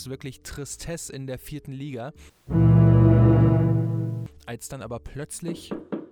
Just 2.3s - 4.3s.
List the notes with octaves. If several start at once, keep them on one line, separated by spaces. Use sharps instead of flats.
C#2 A#2 E3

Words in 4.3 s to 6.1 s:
als dann aber plötzlich